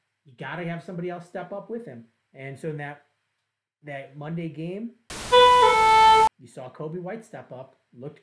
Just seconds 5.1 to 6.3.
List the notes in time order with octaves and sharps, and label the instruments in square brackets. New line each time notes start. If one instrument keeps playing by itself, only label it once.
[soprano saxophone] B4
A4